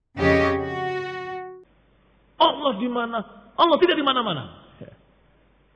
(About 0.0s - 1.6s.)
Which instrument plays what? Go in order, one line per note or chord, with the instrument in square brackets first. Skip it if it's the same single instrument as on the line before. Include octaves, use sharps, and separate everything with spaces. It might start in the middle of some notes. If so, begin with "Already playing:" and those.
[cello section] F2 C#3 C#4 G4 C#5 D#5
F#4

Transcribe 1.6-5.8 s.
Allah di mana? Allah tidak di mana-mana.